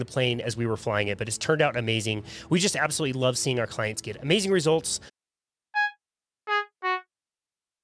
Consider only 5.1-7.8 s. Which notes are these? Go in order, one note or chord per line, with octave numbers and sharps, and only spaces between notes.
G#5
G#4
F#4